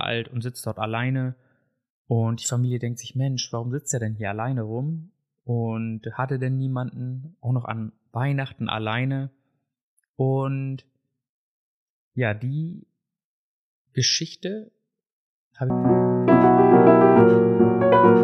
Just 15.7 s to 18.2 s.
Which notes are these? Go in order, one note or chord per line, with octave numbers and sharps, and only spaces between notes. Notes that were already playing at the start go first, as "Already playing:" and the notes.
Already playing: B2 F#3
B2 F#3
B2 F#3 E4
F#4
G4
B2 F#3 A#4
E4
G4
A#2 F#3 A#4
A#2 F#3
C#5
B4
A#2 F#3 A#4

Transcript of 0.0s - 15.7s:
alt und sitzt dort alleine und die Familie denkt sich, Mensch, warum sitzt er denn hier alleine rum? Und hatte denn niemanden, auch noch an Weihnachten alleine? Und ja, die Geschichte habe